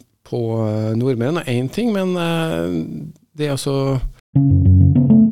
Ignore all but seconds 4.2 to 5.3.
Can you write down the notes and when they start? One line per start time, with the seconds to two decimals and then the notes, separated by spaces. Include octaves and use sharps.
4.35 C#3 C#4
4.50 F#2
4.65 F#2
4.80 C#3
4.95 C#3 B3
5.10 A3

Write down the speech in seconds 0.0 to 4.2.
på eh, Nordmenn er én ting, men det å